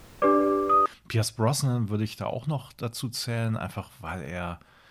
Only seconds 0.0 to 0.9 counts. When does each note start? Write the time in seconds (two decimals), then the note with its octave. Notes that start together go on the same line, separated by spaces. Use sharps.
0.22 D4 G4 B4 D5 D6
0.69 D#6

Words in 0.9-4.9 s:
Pierce Brosnan würde ich da auch noch dazu zählen, einfach weil er